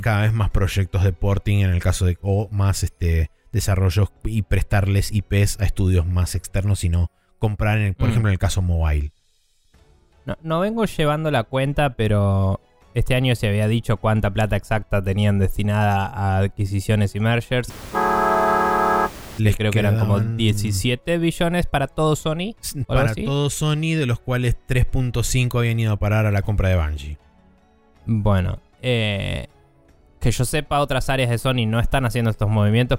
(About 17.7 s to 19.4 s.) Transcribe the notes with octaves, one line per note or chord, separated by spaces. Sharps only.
F#3 A3 E4 G#4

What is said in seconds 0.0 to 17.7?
cada vez más proyectos de porting en el caso de, o más este, desarrollos y prestarles IPs a estudios más externos y no comprar, en, por Mm. ejemplo, en el caso mobile? no, no vengo llevando la cuenta, pero este año se había dicho cuánta plata exacta tenían destinada a adquisiciones y mergers.